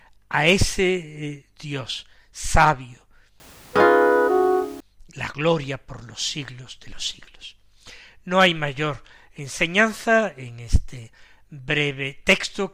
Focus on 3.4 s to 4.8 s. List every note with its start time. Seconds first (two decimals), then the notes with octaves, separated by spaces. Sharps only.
3.76 C#4 D#4 F4 G#4 B4
4.30 F#4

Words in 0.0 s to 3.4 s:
a ese eh, Dios sabio,